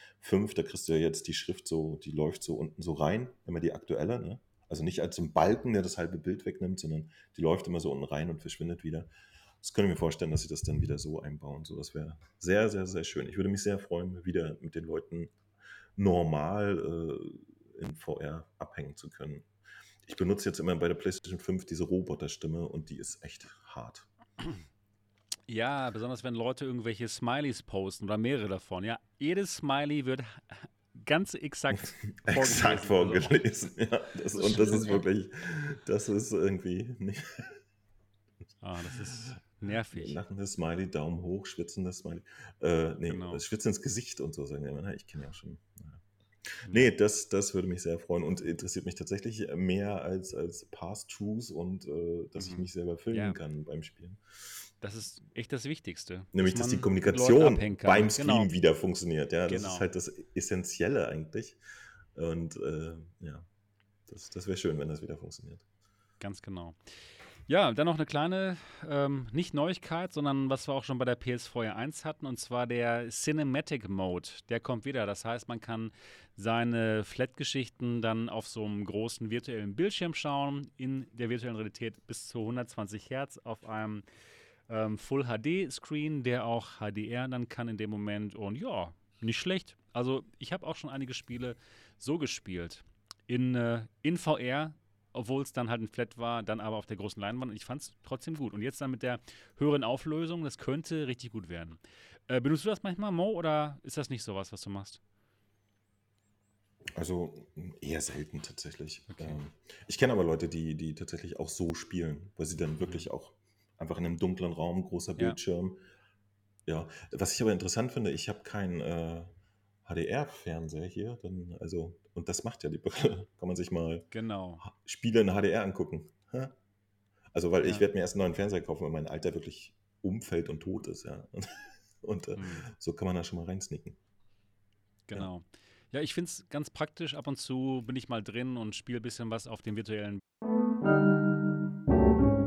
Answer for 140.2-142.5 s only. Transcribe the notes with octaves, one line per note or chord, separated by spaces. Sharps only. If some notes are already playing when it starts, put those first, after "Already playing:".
A3 B3
D3 G3 D#4 F6
C#2 F#2 A#2 F#3 A3 G4
C2 G#2 C#4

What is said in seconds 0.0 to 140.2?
5, da kriegst du ja jetzt die Schrift so, die läuft so unten so rein, immer die aktuelle, ne? Also nicht als ein Balken, der das halbe Bild wegnimmt, sondern die läuft immer so unten rein und verschwindet wieder. Das könnte ich mir vorstellen, dass sie das dann wieder so einbauen. So, das wäre sehr, sehr, sehr schön. Ich würde mich sehr freuen, wieder mit den Leuten normal äh, in VR abhängen zu können. Ich benutze jetzt immer bei der PlayStation 5 diese Roboterstimme und die ist echt hart. Ja, besonders wenn Leute irgendwelche Smileys posten oder mehrere davon. Ja, jedes Smiley wird ganz exakt vorgelesen. exakt vorgelesen. Ja, das und das ist wirklich, das ist irgendwie nicht. Ah, das ist nervig. Lachendes Smiley, Daumen hoch, schwitzendes Smiley. Äh, nee, genau. Schwitzen ins Gesicht und so sagen immer. Ne? Ich kenne ja auch schon. Ja. Nee, das, das würde mich sehr freuen und interessiert mich tatsächlich mehr als, als Pass-Throughs und äh, dass mhm. ich mich selber filmen ja. kann beim Spielen. Das ist echt das Wichtigste. Nämlich, dass, dass die Kommunikation beim Stream genau. wieder funktioniert. Ja, das genau. ist halt das Essentielle eigentlich. Und äh, ja, das, das wäre schön, wenn das wieder funktioniert. Ganz genau. Ja, dann noch eine kleine, ähm, nicht Neuigkeit, sondern was wir auch schon bei der PS4 1 hatten, und zwar der Cinematic Mode. Der kommt wieder. Das heißt, man kann seine Flat-Geschichten dann auf so einem großen virtuellen Bildschirm schauen, in der virtuellen Realität bis zu 120 Hertz auf einem ähm, Full HD-Screen, der auch HDR dann kann in dem Moment. Und ja, nicht schlecht. Also, ich habe auch schon einige Spiele so gespielt. In, äh, in VR obwohl es dann halt ein Flat war, dann aber auf der großen Leinwand und ich fand es trotzdem gut. Und jetzt dann mit der höheren Auflösung, das könnte richtig gut werden. Äh, benutzt du das manchmal, Mo, oder ist das nicht sowas, was du machst? Also eher selten tatsächlich. Okay. Ähm, ich kenne aber Leute, die, die tatsächlich auch so spielen, weil sie dann mhm. wirklich auch einfach in einem dunklen Raum, großer Bildschirm. Ja, ja. was ich aber interessant finde, ich habe kein äh, HDR-Fernseher hier, dann, also, und das macht ja die Brille. Kann man sich mal genau. Spiele in HDR angucken. Also, weil ja. ich werde mir erst einen neuen Fernseher kaufen, weil mein Alter wirklich umfällt und tot ist, ja. Und, und äh, mhm. so kann man da schon mal reinsnicken. Genau. Ja. Ja, ich finde es ganz praktisch. Ab und zu bin ich mal drin und spiele ein bisschen was auf dem virtuellen